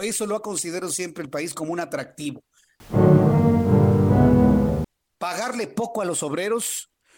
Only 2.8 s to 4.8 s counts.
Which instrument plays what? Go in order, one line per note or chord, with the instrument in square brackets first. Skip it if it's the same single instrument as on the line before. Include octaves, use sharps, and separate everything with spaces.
[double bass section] G#1 A2 D3 D#3 F#3
F#2 A#3
G2 A#2 D3 G3 A#3
C2 F#2 C#3 E3 G#3 B3
D#2